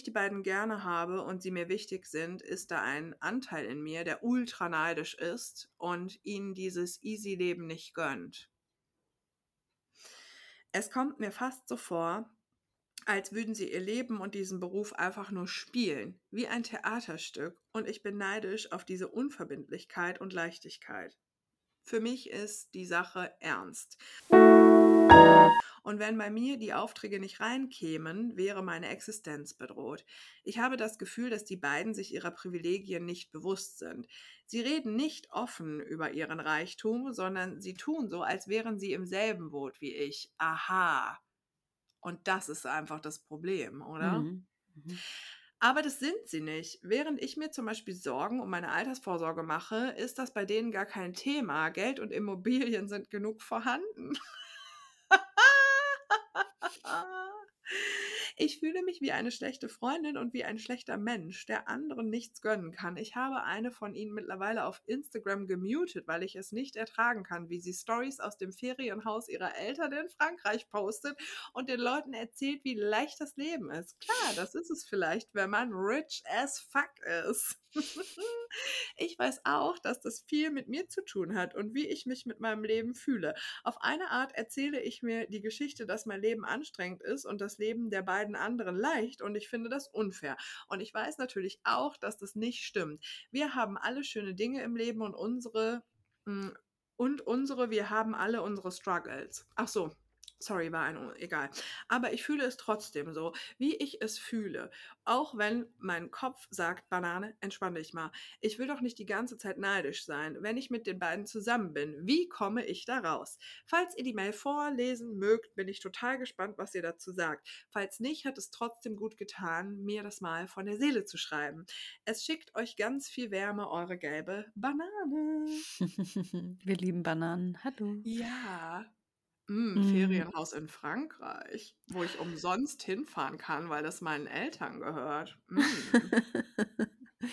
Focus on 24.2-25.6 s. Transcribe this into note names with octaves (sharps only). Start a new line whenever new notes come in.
A3 E4 F#4
E3 G3 D#4 A#5 G#6